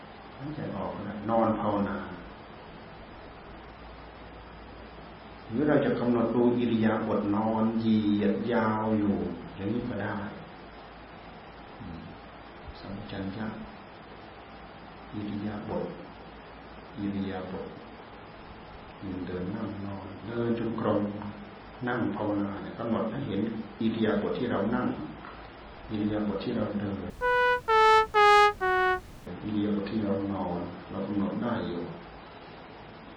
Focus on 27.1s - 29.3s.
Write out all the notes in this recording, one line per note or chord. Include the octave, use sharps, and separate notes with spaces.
B4
A4
G#4
F#4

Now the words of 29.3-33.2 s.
อิริยาบถที่เรานอน เรากำหนดได้อยู่